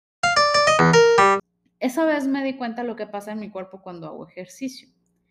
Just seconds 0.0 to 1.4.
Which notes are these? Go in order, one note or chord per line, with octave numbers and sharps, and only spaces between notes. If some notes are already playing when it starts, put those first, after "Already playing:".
F5
D5
D5
D#5
E2
A#4
G3